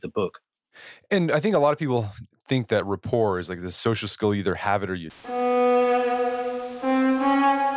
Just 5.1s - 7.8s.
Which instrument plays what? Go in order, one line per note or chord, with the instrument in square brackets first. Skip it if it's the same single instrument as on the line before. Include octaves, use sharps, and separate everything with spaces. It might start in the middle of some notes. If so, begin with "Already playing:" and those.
[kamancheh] B3
C4
C#4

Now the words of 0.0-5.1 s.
the book. And i think a lot of people think that rapport is like this social skill you either have it or you